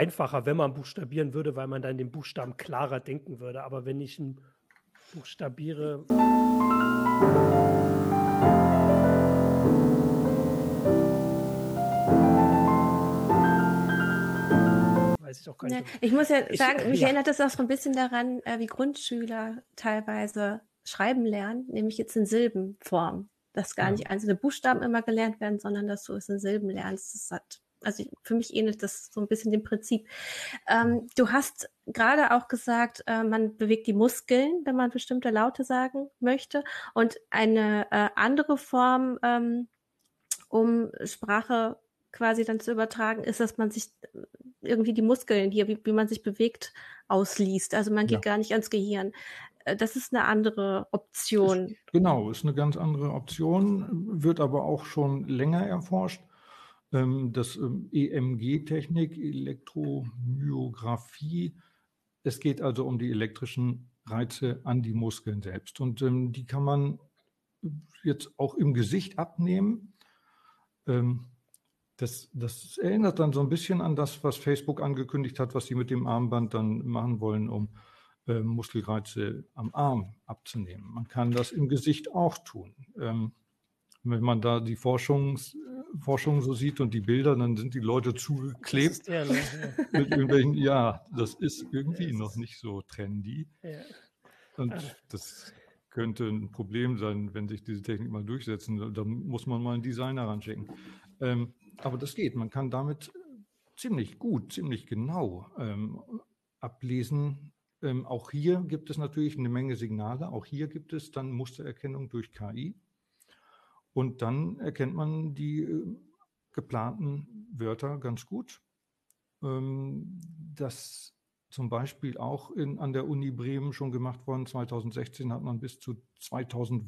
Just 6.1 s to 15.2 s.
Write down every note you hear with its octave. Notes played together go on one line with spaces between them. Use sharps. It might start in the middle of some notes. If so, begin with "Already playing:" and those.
Already playing: B1 B2 A3
A5
C6
E6
F6
B5
A1 G2 D3 G3
A4
F5
G5
G5
F1 F2 C3 F3 A3 F5
E5
D5
B4
F1 E2 D3 A3
C5
C2 C3 E3 G3 D5
F5
F5
F1 F2 E3 A3 F5
G5
A5
A5
C6
C2 C3 F3 A3 A5
G6
F6
G6
F6
G6
G6
B1 A2 F3 A3 G6
F6
A5
C5